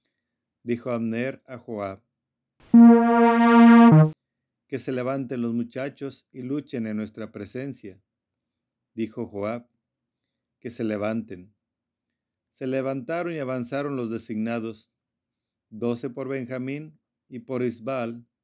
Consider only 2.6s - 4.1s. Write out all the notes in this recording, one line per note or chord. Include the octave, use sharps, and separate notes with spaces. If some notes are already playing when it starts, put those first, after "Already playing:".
A#3
D#3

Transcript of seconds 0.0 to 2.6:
Dijo Abner a Joab,